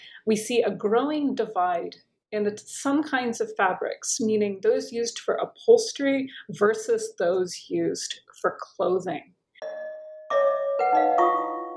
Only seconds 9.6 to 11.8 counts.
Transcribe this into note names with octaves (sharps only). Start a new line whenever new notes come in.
D#5
C#5 D#5 E5 D6
B4 F#5
D#4 D#5 F5
E4 F4 C#6 D#6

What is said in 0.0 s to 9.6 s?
we see a growing divide in the, some kinds of fabrics, meaning those used for upholstery versus those used for clothing.